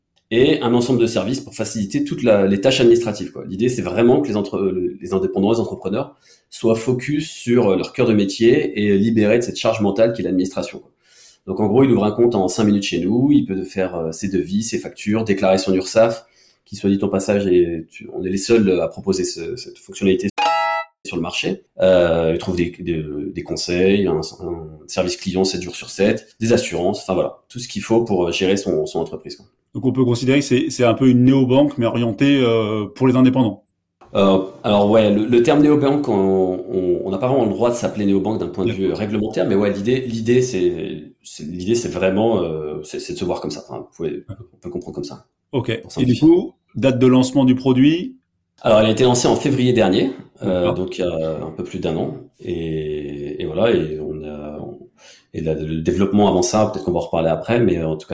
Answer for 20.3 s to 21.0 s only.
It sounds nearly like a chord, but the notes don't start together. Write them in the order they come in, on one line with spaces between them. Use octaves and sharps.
G#5 A#5 E5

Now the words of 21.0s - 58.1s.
sur le marché. Euh, il trouve des, des, des conseils, un, un, service client 7 jours sur 7, des assurances, enfin voilà, tout ce qu'il faut pour gérer son, son entreprise. Quoi. Donc on peut considérer que c'est un peu une néobanque, mais orientée euh, pour les indépendants. Euh, alors ouais, le, le terme néobanque, on n'a pas vraiment le droit de s'appeler néobanque d'un point de vue réglementaire, mais ouais, l'idée, l'idée, c'est, l'idée, c'est vraiment, euh, c'est de se voir comme ça. Enfin, vous pouvez, on peut comprendre comme ça. Ok. Et du coup, date de lancement du produit? Alors, elle a été lancée en février dernier, euh, donc il y a un peu plus d'un an, et, et, voilà, et et le développement avant ça, peut-être qu'on va en reparler après, mais en tout cas,